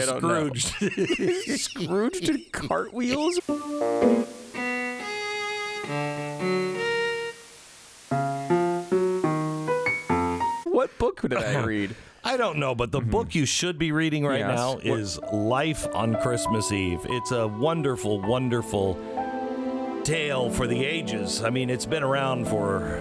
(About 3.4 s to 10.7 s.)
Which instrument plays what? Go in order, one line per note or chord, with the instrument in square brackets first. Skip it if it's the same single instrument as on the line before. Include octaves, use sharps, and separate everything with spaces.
[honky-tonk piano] D4
[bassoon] A#2
[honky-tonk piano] G#3 A#3 B3
[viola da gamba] B3
G#4
D3
F#3
A#4
[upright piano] C#3
F3
F#3
D#3
B4
C#7
F2
A#5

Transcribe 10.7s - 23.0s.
What book did I read? I don't know, but the mm-hmm. book you should be reading right Yes. now What- is Life on Christmas Eve. It's a wonderful, wonderful tale for the ages. I mean, it's been around for